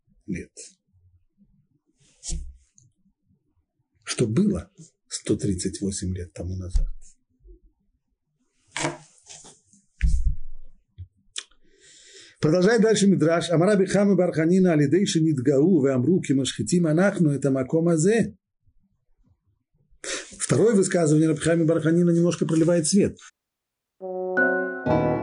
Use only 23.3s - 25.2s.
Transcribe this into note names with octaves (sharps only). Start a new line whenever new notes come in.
F#3
C4 E5 F#6
D#1 D#2 B2 C#4 E4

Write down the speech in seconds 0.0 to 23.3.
лет? Что было 138 лет тому назад? Продолжает дальше Мидраш. Амара Бихама Барханина Алидейши Нидгау Вамру Кимашхитим Анахну это Макомазе. Второе высказывание Рабхами Барханина немножко проливает свет.